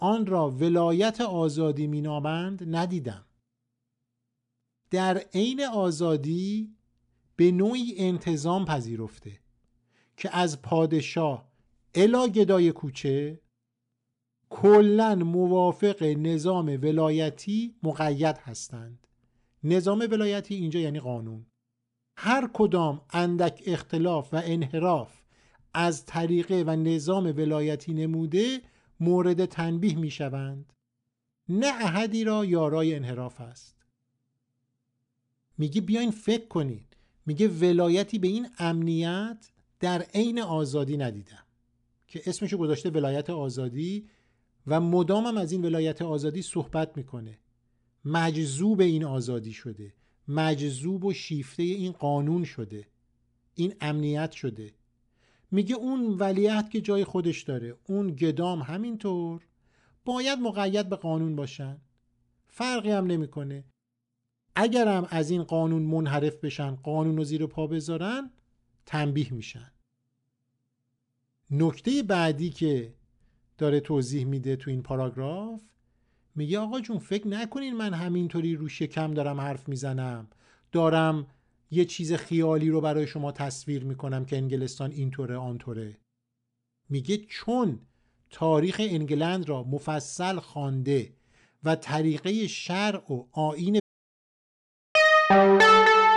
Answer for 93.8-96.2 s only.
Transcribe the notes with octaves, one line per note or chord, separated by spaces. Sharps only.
D#5
G3
A4
A4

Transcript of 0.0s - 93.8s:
آن را ولایت آزادی مینامند ندیدم. در عین آزادی به نوعی انتظام پذیرفته که از پادشاه الا گدای کوچه کلا موافق نظام ولایتی مقید هستند. نظام ولایتی اینجا یعنی قانون. هر کدام اندک اختلاف و انحراف از طریقه و نظام ولایتی نموده مورد تنبیه می شوند. نه احدی را یارای انحراف است. میگه بیاین فکر کنید میگه ولایتی به این امنیت در عین آزادی ندیدم. که اسمشو گذاشته ولایت آزادی و مدامم از این ولایت آزادی صحبت می‌کنه. مجذوب این آزادی شده. مجذوب و شیفته این قانون شده. این امنیت شده. میگه اون ولیعت که جای خودش داره اون گدام همینطور. باید مقید به قانون باشن. فرقی هم نمی‌کنه. اگرم از این قانون منحرف بشن قانون رو زیر پا بذارن تنبیه میشن. نکته بعدی که داره توضیح میده تو این پاراگراف میگه آقا جون فکر نکنین من همینطوری رو شکم دارم حرف می‌زنم. دارم یه چیز خیالی رو برای شما تصویر می‌کنم که انگلستان اینطوره آنطوره. میگه چون تاریخ انگلند را مفصل خوانده و طریقه شرع و آین